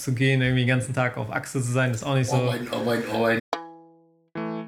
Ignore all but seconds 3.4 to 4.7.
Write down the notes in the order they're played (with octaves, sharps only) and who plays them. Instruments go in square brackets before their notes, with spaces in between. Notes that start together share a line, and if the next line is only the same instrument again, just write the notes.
[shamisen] E3
[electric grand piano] E3 A3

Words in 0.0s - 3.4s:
zu gehen, irgendwie den ganzen Tag auf Achse zu sein, das ist auch nicht so. Arbeiten, arbeiten, arbeiten.